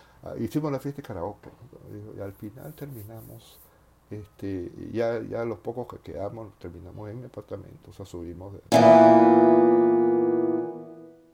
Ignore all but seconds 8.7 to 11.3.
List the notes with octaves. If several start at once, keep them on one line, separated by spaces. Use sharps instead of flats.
A#2 E3 B3